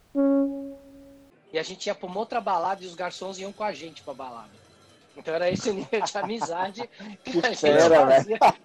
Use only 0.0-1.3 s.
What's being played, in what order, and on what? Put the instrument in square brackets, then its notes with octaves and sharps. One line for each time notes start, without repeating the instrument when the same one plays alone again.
[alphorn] C#4